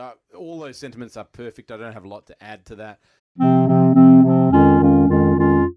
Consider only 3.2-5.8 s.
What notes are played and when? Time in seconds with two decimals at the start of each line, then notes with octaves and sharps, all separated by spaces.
3.38 C3 F3 C4
3.66 C3 F3 C4
3.94 C3 F3 C4
4.23 C3 F3 C4
4.51 F2 D#3 G#3 C#4 F4
4.79 F2 D#3 G#3 C#4 F4
5.07 F2 D#3 G#3 C#4 F4
5.35 F2 D#3 G#3 C#4 F4